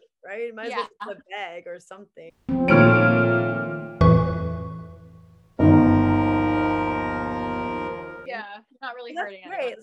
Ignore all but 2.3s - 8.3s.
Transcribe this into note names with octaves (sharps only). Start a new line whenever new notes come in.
F3 C4
A#2 D#3 A3 C#5 F6 D7
F2 A2 E3 B4 C#6
G1 D#2 D#3 F3 A#4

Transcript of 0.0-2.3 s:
right? Might yeah. as well a bag or something.